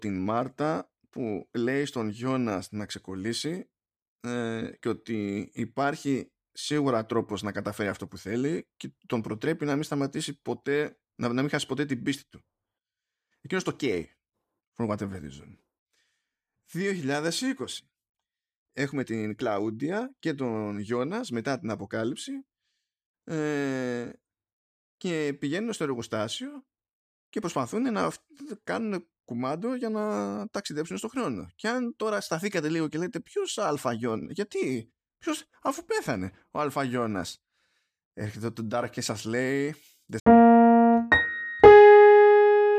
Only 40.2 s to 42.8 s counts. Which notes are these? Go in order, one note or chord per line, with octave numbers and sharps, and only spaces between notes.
A#3
A#6
G#4